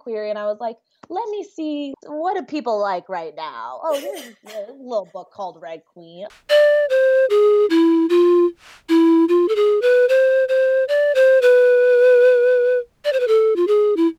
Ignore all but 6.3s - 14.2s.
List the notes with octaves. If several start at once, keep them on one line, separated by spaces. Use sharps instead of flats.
D5
C5
G#4
E4
F4
E4
F4
A4
G#4
B4
C5
C5
D5
C5
B4
D5
C5
B4
A4
F4
G#4
E4